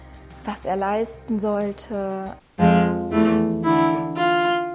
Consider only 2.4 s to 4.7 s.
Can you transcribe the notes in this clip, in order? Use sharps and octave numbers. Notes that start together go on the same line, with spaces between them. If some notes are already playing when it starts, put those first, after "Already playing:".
F2 F3 G#3
E2 E3 A3
D3 E4
F4